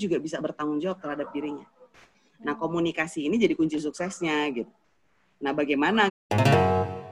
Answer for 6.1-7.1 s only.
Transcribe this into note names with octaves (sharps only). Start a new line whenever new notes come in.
G#2
C3
C#3
F#2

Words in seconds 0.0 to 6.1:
juga bisa bertanggung jawab terhadap dirinya. Nah, komunikasi ini jadi kunci suksesnya gitu. Nah, bagaimana